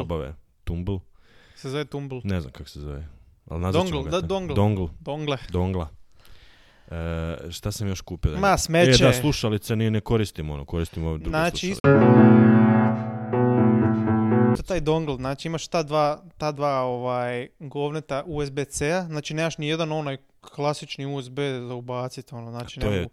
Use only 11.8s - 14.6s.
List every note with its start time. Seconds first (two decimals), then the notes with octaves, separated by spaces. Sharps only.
11.84 C#3
11.94 A2
12.01 B2
12.17 A2
13.33 B2
13.57 A2
13.82 A2
14.07 A2
14.31 B2